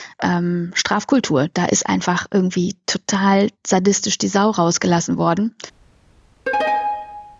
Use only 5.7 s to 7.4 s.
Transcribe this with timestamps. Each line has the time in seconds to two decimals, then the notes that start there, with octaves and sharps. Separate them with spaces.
6.46 C5
6.53 G#5
6.60 D#5
6.67 G#5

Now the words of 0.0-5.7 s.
ähm, Strafkultur. Da ist einfach irgendwie total sadistisch die Sau rausgelassen worden.